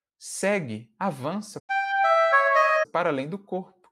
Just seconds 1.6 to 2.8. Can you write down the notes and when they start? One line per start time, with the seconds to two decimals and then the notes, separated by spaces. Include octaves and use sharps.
1.70 G5
2.04 E5
2.32 C#5
2.55 D#5